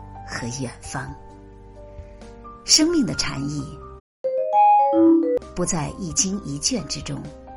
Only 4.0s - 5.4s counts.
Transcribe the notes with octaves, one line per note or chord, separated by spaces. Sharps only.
C5
D#5
G#5
G#5
C#5
E4
D4
B4